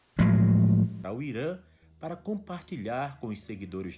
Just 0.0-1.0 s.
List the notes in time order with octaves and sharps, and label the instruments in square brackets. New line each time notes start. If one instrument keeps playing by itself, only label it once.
[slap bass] A2 F3 F#3 G#3